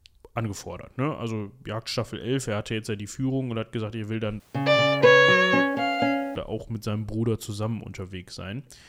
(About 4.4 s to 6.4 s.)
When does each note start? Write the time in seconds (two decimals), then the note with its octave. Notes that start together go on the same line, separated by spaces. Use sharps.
4.54 C#3
4.66 D5
4.78 C#3
5.03 B4 C#5
5.28 F#3
5.53 C#4
5.77 C#4 F5
6.02 C#4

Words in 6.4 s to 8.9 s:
da auch mit seinem Bruder zusammen unterwegs sein.